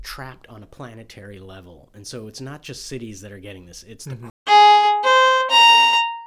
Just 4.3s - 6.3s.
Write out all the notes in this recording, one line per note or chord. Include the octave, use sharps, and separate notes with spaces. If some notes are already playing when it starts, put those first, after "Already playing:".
G#4
C5
A#5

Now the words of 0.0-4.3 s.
trapped on a planetary level. And so it's not just cities that are getting this, it's the mm-hmm.